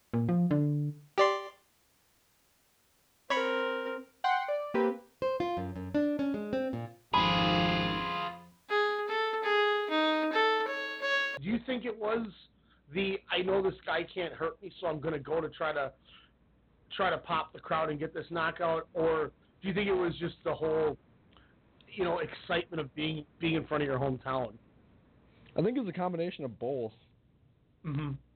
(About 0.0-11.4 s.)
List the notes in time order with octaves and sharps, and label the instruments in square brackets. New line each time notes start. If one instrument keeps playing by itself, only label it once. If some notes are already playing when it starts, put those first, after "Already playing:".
[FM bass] A#2
F3
D3
[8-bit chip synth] G4 D5 C6
[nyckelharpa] C4 A#4 [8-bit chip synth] C#5 B5 C#6
[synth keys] F#5 G5 C6 C#7
D5
A#3 C4 G4 B4
[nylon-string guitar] C5
F4
F#2
F#2
D4
C#4
G#3
C4
A#2
[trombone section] G#1 [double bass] F2 [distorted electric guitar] F4 G#4 [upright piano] B5
[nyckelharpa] G#4
A4
G#4
D#4
A4
C#5
C#5